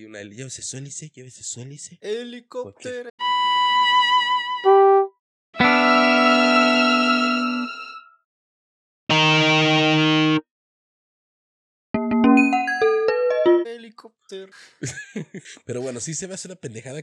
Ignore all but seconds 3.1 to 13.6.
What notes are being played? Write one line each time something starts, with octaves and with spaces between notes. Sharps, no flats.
B5
G4
B3 D4 E5 E6 F6
D#4 A#4
A#3
A#3
C#4
D#7
F#5
G#6
A4
B4
D#5
F4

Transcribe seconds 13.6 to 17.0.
helicóptero. Pero bueno, sí se me hace una pendejada